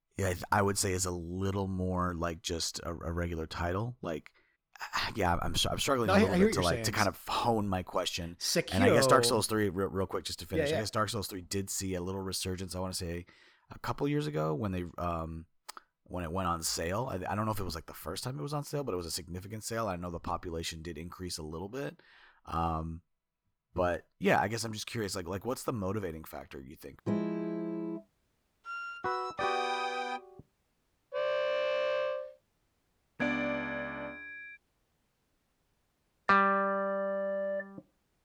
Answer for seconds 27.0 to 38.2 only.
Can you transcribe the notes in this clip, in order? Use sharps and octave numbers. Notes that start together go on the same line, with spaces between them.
F3 G#3 E4
F6
F#4 B4 E6
B3 F#4 G4 D5 G5 D#6
C5 D5
C#2 B3 D4 D5 G#6 D7
G3 D5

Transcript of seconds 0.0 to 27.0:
I would say is a little more like just a, a regular title. Like, yeah, I'm I'm struggling no, a little bit to like saying. to kind of hone my question. Sekiro, and I guess Dark Souls 3, real, real quick, just to finish. Yeah, yeah. I guess Dark Souls 3 did see a little resurgence. I want to say a couple years ago when they um when it went on sale. I, I, don't know if it was like the first time it was on sale, but it was a significant sale. I know the population did increase a little bit. Um, but yeah, I guess I'm just curious, like, like what's the motivating factor you think